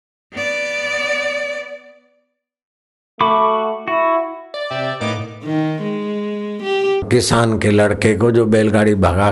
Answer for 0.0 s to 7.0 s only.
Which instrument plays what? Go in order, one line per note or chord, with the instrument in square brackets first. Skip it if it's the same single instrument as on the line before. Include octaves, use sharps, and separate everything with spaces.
[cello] B3 D5
[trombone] A3 [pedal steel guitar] F#4 B5 D6
[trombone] E4 [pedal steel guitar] F#4
[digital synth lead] D5
[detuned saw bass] C3 [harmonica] E5 G5
[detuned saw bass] A2 [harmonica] A#3 B3 D#4 [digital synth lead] D6
[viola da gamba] D#3
G#3
G4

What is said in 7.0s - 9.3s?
किसान के लड़के को जो बैलगाड़ी भगा